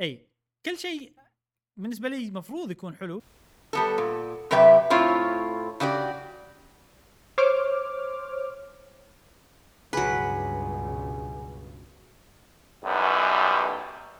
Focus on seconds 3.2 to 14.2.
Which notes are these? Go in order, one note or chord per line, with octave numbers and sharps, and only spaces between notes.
G3 B3 A4
A#2
C3 F#3 G4 B4 E5 G5
A2 C4 E4 F4 C#5
C#3 F#4 G4 D5
C5 C#5 D6 F6
C#2 G2 B2 F#3 G#4 B4 G#5
B1 F#2 E3 G3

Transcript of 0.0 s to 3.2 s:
أي كل شيء بالنسبة لي المفروض يكون حلو